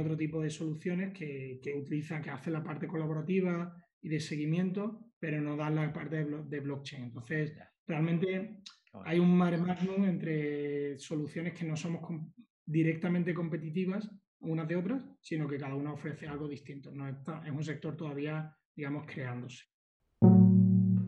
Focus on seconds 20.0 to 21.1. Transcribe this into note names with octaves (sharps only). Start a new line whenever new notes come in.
A2 F#3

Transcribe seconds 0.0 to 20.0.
otro tipo de soluciones que, que utilizan, que hacen la parte colaborativa y de seguimiento, pero no dan la parte de, blockchain. Entonces, realmente hay un mare magnum entre soluciones que no somos directamente competitivas unas de otras, sino que cada una ofrece algo distinto. No está, es un sector todavía, digamos, creándose.